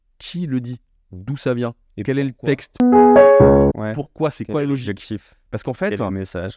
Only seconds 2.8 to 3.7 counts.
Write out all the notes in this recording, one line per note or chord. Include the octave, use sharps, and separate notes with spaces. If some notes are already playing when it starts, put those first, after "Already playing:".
Already playing: B3
G#4
C#5
C#2